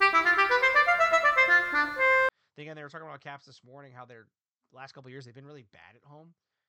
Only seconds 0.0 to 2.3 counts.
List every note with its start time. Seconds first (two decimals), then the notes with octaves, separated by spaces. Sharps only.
0.01 G4
0.13 E4
0.26 F4
0.38 G4
0.50 B4
0.63 C5
0.75 D5
0.87 F5
1.00 E5
1.12 E5
1.24 D5
1.37 C5
1.49 F4
1.74 D4
1.99 C5